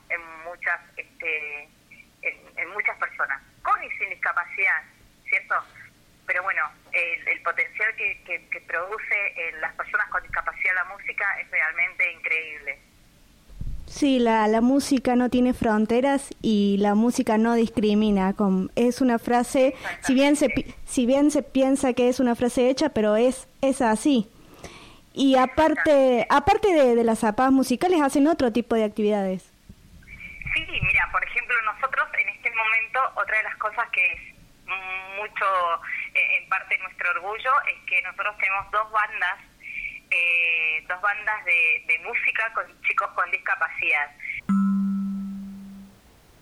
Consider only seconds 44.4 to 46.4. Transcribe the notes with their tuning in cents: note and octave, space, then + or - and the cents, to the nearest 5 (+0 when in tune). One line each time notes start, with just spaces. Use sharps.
G3 +0 E6 +0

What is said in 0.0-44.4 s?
En muchas, este, en, en muchas personas, con y sin discapacidad, ¿cierto? Pero bueno, el, el potencial que, que, que produce en las personas con discapacidad la música es realmente increíble. Sí, la, la música no tiene fronteras y la música no discrimina. Con, es una frase, si bien se si bien se piensa que es una frase hecha, pero es es así. Y aparte aparte de, de las zapadas musicales hacen otro tipo de actividades. Sí, mira, por ejemplo, nosotros en este momento, otra de las cosas que es mucho, eh, en parte nuestro orgullo, es que nosotros tenemos dos bandas, eh, dos bandas de, de música con chicos con discapacidad.